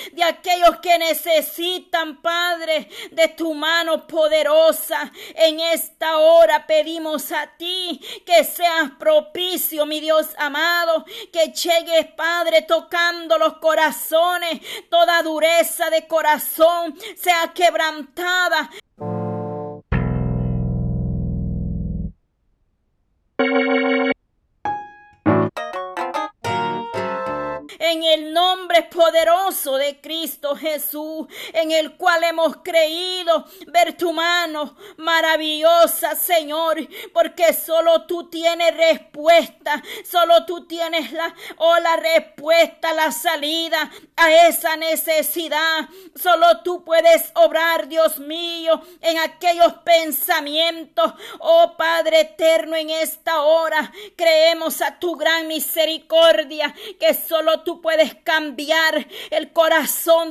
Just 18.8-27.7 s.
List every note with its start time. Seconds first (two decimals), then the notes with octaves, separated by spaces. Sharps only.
19.01 A2 D3 F3
19.91 E1 B1
23.39 C4 A#4 C#5 F#5
24.65 G#5
25.26 A2 E3 D4 E4 F#4
25.57 A#3 D#5
25.73 F#3 C#6
25.97 F3 B3 C4
26.14 D4 D#4 G#4
26.44 A#2 D#3 F#3 A#3 A#4
26.94 C#3 F#3 G#4 C5 E5 A5
27.26 D2